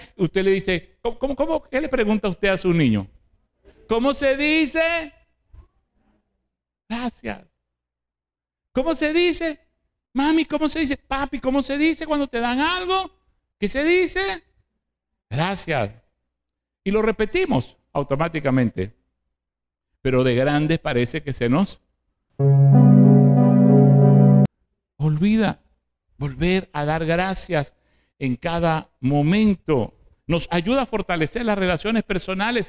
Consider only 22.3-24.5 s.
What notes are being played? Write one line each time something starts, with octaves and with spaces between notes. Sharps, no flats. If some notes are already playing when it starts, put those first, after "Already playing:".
C#3
G3 B3
C#3
G3 B3
C#3
G3 B3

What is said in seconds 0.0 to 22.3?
usted le dice, ¿cómo, cómo, qué le pregunta usted a su niño? ¿Cómo se dice? Gracias. ¿Cómo se dice? Mami, ¿cómo se dice? Papi, ¿cómo se dice cuando te dan algo? ¿Qué se dice? Gracias. Y lo repetimos automáticamente pero de grandes parece que se nos